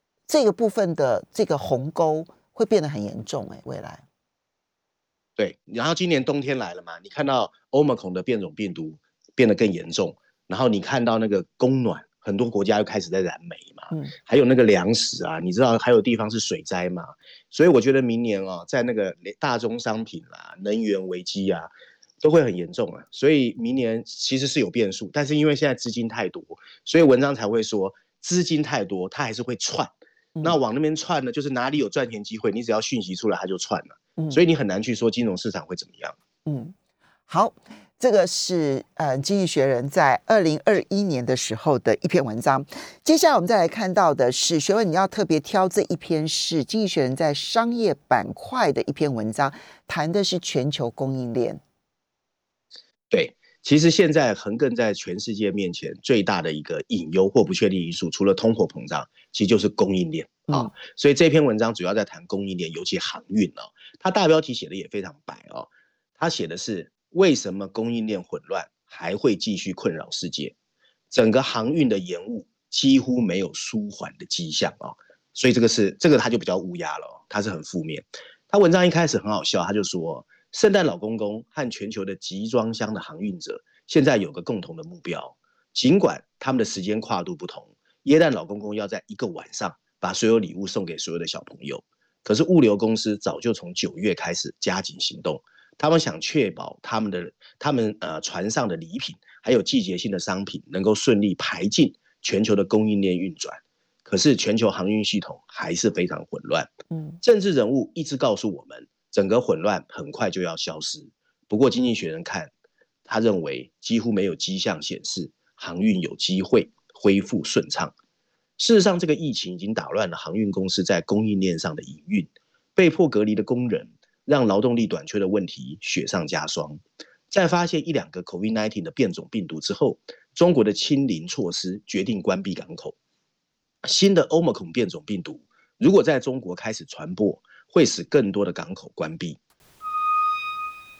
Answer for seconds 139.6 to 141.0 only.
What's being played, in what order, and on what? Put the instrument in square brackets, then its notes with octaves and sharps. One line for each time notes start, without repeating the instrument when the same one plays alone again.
[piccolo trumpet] D#6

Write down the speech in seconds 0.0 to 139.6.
这个部分的这个鸿沟。会变得很严重哎，未来。对，然后今年冬天来了嘛，你看到欧 r 孔的变种病毒 变得更严重，然后你看到那个供暖，很多国家又开始在燃煤嘛，嗯，还有那个粮食啊，你知道还有地方是水灾嘛，所以我觉得明年哦，在那个大宗商品啦、能源危机啊，都会很严重啊，所以明年其实是有变数，但是因为现在资金太多，所以文章才会说资金太多，它还是会窜。那往那边窜呢，就是哪里有赚钱机会，你只要讯息出来，它就窜了。嗯，所以你很难去说金融市场会怎么样。嗯，好，这个是呃《经济学人》在二零二一年的时候的一篇文章。接下来我们再来看到的是，学问你要特别挑这一篇是《经济学人》在商业板块的一篇文章，谈的是全球供应链。对。其实现在横亘在全世界面前最大的一个隐忧或不确定因素，除了通货膨胀，其实就是供应链啊。所以这篇文章主要在谈供应链，尤其航运哦。它大标题写的也非常白哦，它写的是为什么供应链混乱还会继续困扰世界？整个航运的延误几乎没有舒缓的迹象啊。所以这个是这个它就比较乌鸦了，它是很负面。他文章一开始很好笑，他就说。圣诞老公公和全球的集装箱的航运者现在有个共同的目标，尽管他们的时间跨度不同。耶诞老公公要在一个晚上把所有礼物送给所有的小朋友，可是物流公司早就从九月开始加紧行动，他们想确保他们的他们呃船上的礼品还有季节性的商品能够顺利排进全球的供应链运转。可是全球航运系统还是非常混乱。嗯，政治人物一直告诉我们。整个混乱很快就要消失。不过，经济学人看，他认为几乎没有迹象显示航运有机会恢复顺畅。事实上，这个疫情已经打乱了航运公司在供应链上的营运，被迫隔离的工人让劳动力短缺的问题雪上加霜。在发现一两个 COVID-19 的变种病毒之后，中国的清零措施决定关闭港口。新的欧 r 孔变种病毒 如果在中国开始传播，会使更多的港口关闭。